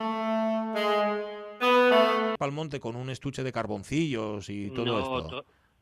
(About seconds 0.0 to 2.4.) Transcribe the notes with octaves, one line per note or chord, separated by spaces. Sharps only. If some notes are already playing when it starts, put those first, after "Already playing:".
Already playing: A3
G#3
B3
A3